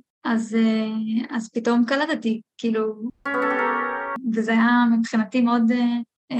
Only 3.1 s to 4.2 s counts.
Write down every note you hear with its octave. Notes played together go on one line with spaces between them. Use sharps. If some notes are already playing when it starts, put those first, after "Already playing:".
C#4
B3
A4
G4
A#4